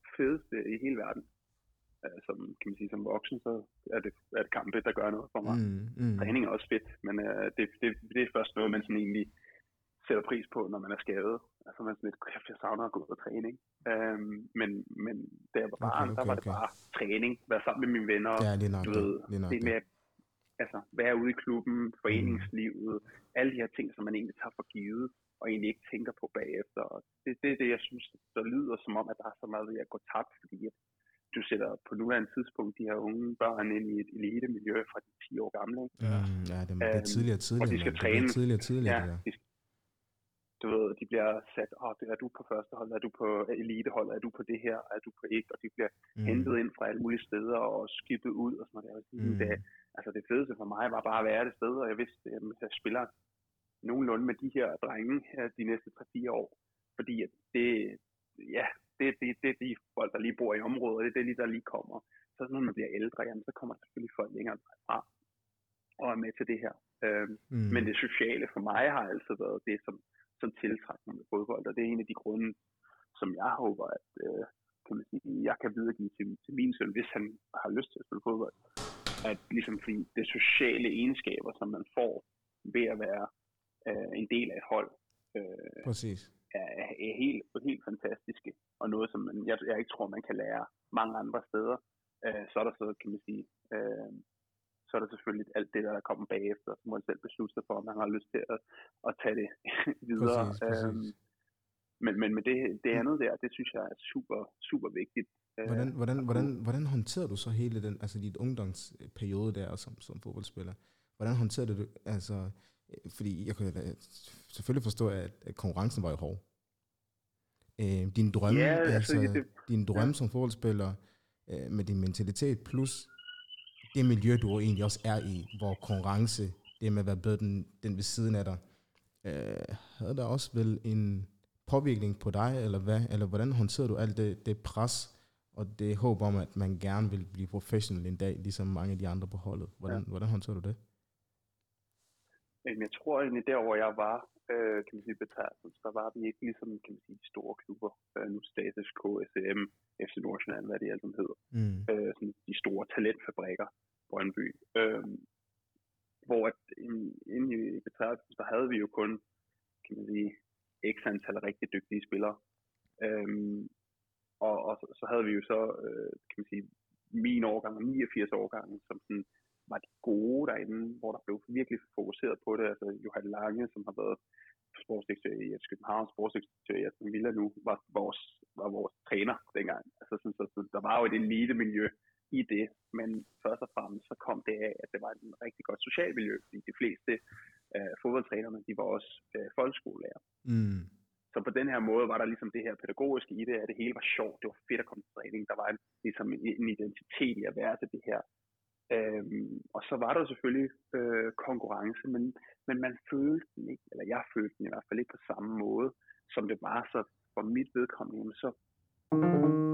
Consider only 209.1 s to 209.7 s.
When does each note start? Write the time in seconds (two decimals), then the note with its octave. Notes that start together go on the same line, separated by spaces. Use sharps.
209.12 D#3
209.22 F3
209.33 D3
209.43 D#3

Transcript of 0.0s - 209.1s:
fedeste i hele verden. Øh, Som, kan man sige, som voksen, så er det, er det kampe, der gør noget for mig. Mm, mm. Træning er også fedt, men øh, det, det, det er først noget, man sådan egentlig sætter pris på, når man er skadet. Altså man er sådan lidt, kæft, jeg savner at gå på træning. Øhm, men, men da jeg var Okay, barn, der okay, var det okay. bare træning. Være sammen med mine venner. Ja, lige nok du det. ved, Lige nok det det. med at altså, være ude i klubben, foreningslivet, alle de her ting, som man egentlig tager for givet, og egentlig ikke tænker på bagefter. Og det, det er det, jeg synes, der lyder som om, at der er så meget ved at gå tabt, fordi at du sætter på nuværende tidspunkt de her unge børn ind i et elite-miljø fra de 10 år gamle. Ikke? Ja. Mm, ja, det, det er Øhm, tidligere og tidligere. og de skal mand. Det bliver træne. Tidligere og tidligere, Ja, det der. de, skal- du ved, de bliver sat, oh, er du på første hold, er du på elitehold, er du på det her, er du på ikke, og de bliver mm. hentet ind fra alle mulige steder og skibet ud og sådan noget. der. Mm. Det, altså det fedeste for mig var bare at være det sted, og jeg vidste, at jeg spiller nogenlunde med de her drenge her de næste 3-4 år. Fordi at det, ja, det, det, det er de folk, der lige bor i området, det er det, lige, der lige kommer. Så når man bliver ældre, jamen, så kommer der selvfølgelig folk længere fra og er med til det her. Øhm, Mm. men det sociale for mig har altid været det, som, som tiltrækker mig med fodbold, og det er en af de grunde, som jeg håber, at øh, kan man sige, jeg kan videregive til, til min søn, hvis han har lyst til at spille fodbold. At ligesom fordi det sociale egenskaber, som man får ved at være øh, en del af et hold, øh, Præcis. er, er helt, helt fantastiske, og noget, som man, jeg, jeg ikke tror, man kan lære mange andre steder. Øh, så er der så, kan man sige, øh, så er der selvfølgelig alt det, der kommer bagefter, så må man selv beslutte sig for, om man har lyst til at, at tage det videre. Præcis, præcis. Øhm, men, men med det, det andet der, det synes jeg er super, super vigtigt. Øh, Hvordan, hvordan, hvordan, hvordan håndterede du så hele den, altså dit ungdomsperiode der som, som fodboldspiller? Hvordan håndterede du, altså, øh, fordi jeg kunne da selvfølgelig forstå, at, at konkurrencen var jo hård. Øh, din drømme, Ja, altså, altså, det- din drømme ja. som fodboldspiller, øh, med din mentalitet, plus det miljø, du egentlig også er i, hvor konkurrence, det med at være bedre den, den ved siden af dig, øh, havde der også vel en påvirkning på dig, eller hvad? Eller hvordan håndterede du alt det, det pres, og det håb om, at man gerne vil blive professionel en dag, ligesom mange af de andre på holdet? Hvordan, ja. hvordan håndterede du det? Jeg tror egentlig, der hvor jeg var, øh, kan man sige, betragtet, der var vi ikke ligesom, kan man sige, de store klubber. Øh, nu Status, KSM, FC Nordsjælland, hvad det alt sammen hedder. Mm. øh, sådan de store talentfabrikker, Brøndby. Øh, hvor at, inde inde i betragtelsen, der havde vi jo kun, kan man sige, x antal rigtig dygtige spillere. Øhm, og, og så, så havde vi jo så, øh, kan man sige, min årgang og 89 årgangen, som sådan var de gode derinde, hvor der blev virkelig fokuseret på det. Altså Johan Lange, som har været sportsdirektør i FC København, sportsdirektør i Aston Villa nu, var vores, var vores træner dengang. Altså, sådan, så, så, der var jo et elite miljø i det, men først og fremmest så kom det af, at det var et rigtig godt socialt miljø, fordi de fleste øh, fodboldtrænerne, de var også øh, folkeskolelærer. Mm. Så på den her måde var der ligesom det her pædagogiske i det, at det hele var sjovt, det var fedt at komme til træning, der var en, ligesom en, en identitet i at være til det her. Øhm, og så var der selvfølgelig øh, konkurrence, men, men man følte den ikke, eller jeg følte den i hvert fald ikke på samme måde, som det var. Så for mit vedkommende, så